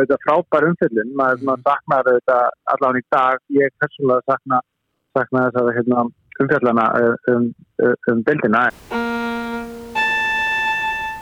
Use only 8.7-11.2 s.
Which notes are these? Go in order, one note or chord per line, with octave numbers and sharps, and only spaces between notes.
A#3
A5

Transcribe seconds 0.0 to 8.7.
þetta frábær umfyllun maður, maður saknar þetta allan í dag. Ég persónulega sakna, sakna þess að hérna, umfyllana um, um, um bildina